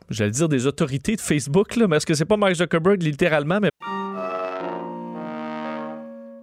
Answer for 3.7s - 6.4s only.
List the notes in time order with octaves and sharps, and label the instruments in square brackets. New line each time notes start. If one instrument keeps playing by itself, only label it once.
[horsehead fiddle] G3 A#5 [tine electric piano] D6 F6
[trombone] F#2 [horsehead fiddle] E5
[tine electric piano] F3 D4 A#5 [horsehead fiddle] A#3
[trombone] D#3
[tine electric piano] C#5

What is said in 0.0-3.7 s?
j'allais dire des autorités de Facebook, là, est-ce que c'est pas Mark Zuckerberg littéralement, mais